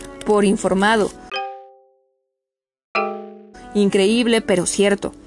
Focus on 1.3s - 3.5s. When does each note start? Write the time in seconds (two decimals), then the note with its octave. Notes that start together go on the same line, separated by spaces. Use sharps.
1.32 G4 C5 G5
2.95 G#3 F#4 G#4 A4 D#5 G5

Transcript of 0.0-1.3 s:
por informado.